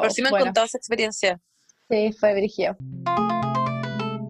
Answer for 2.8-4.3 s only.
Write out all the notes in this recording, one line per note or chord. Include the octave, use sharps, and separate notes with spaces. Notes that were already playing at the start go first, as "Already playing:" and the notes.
Already playing: C3
F3
F4
A3 G#4
F4
C3 G#4
C5
C3 D5
B4
G#3
A4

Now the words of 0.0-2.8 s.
Por si me han Bueno, contado esa experiencia. Sí, fue Brigio.